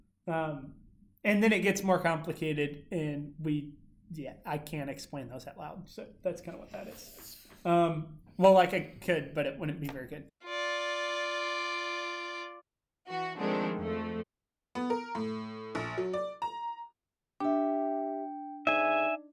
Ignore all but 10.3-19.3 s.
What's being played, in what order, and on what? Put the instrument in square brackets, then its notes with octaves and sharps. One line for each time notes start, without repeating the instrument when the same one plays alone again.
[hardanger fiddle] F4 D5
[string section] E3 F#4
D#3 F3 G#3 A3 C4 D4
F2 F3 A3
[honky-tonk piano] B3
A#4
A2
A#1
F#3
D5
A#5
[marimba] D4 [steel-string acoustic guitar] G4 E5 [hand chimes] G5
[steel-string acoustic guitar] F2 G#4 [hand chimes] D#4 D5 [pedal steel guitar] E5 G#5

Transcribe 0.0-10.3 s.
Um, and then it gets more complicated, and we, yeah, I can't explain those out loud. So that's kind of what that is. Um, well, like I could, but it wouldn't be very good.